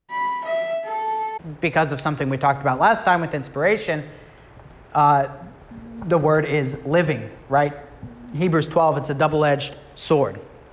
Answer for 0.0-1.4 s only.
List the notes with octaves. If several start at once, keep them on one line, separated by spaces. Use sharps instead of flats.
B5
E5
A4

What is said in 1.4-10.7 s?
because of something we talked about last time with inspiration. Uh, the word is living, right? Hebrews 12, it's a double edged sword.